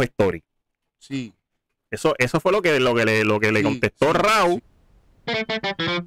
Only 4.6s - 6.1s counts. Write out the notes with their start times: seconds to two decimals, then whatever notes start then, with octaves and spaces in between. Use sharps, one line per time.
5.28 A#3
5.34 A3
5.50 A3
5.64 G3
5.80 E3
5.88 F3